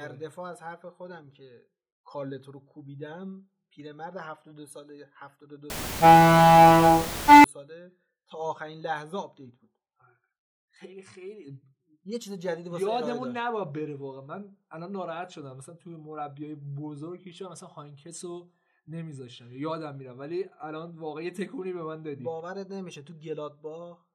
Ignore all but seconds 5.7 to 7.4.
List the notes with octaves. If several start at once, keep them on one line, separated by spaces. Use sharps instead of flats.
E3
D4